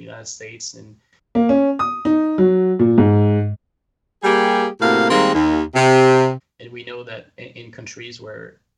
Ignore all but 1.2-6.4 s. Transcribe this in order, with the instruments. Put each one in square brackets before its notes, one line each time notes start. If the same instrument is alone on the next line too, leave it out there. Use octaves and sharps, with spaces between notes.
[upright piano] A#3
C#4
D#6
D#4
F#3
A#2
G#2
[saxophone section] G3 A#3 G4 G#4
A2 C3 A#3 F#4 F5
D#3 G3 G#3 A#3 C4
D#2
C3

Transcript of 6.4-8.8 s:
and we know that in, in countries where